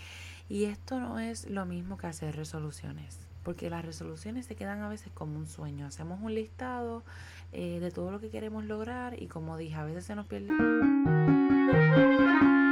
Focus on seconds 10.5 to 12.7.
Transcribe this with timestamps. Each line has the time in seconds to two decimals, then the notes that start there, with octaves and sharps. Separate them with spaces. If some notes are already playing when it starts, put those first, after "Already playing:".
Already playing: D#4
10.59 A#3
10.82 C#4
11.05 D#3 F#4
11.28 C#4
11.50 C#4
11.68 C5
11.73 D#3 A#4
11.90 C5
11.96 C#4
12.08 C5
12.19 C#4
12.25 F4
12.32 D#4
12.39 C#4 F4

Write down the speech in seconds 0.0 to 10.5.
Y esto no es lo mismo que hacer resoluciones, porque las resoluciones se quedan a veces como un sueño. Hacemos un listado eh, de todo lo que queremos lograr y como dije, a veces se nos pierde